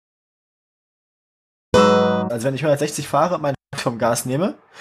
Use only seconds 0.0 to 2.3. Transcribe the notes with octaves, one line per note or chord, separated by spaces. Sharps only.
G#2 F#3 B4 D#5 E6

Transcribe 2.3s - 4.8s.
Also wenn ich 160 fahre und mein vom Gas nehme.